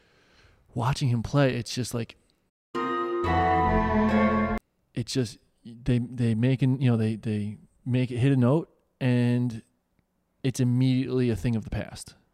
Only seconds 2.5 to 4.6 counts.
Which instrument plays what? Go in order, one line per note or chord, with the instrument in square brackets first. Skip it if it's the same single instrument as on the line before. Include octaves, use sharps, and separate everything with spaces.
[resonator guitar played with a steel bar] C4 A#4 [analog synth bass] F4 [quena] D#6
[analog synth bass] F2 [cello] E3 [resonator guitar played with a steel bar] F#4 A4 F#5 [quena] B5
[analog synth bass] E1 [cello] A3
[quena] F4 [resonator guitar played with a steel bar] C5 C#5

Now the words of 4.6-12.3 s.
it's just they they make an you know they they make it hit a note and it's immediately a thing of the past.